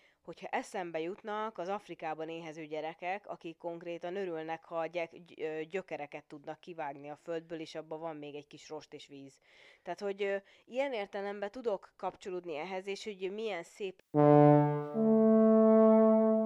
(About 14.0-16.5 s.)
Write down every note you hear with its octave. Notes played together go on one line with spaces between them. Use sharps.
D3
A3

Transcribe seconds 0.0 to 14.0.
hogyha eszembe jutnak az Afrikában éhező gyerekek, akik konkrétan örülnek, ha gyökereket tudnak kivágni a földből, és abban van még egy kis rost és víz. Tehát, hogy ilyen értelemben tudok kapcsolódni ehhez, és hogy milyen szép